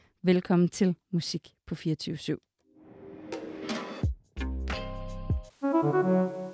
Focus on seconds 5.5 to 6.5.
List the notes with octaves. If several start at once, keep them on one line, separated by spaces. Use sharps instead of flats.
C#4
E4
D3
F#4
F#3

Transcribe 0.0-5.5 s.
Velkommen til Musik på 24 /7.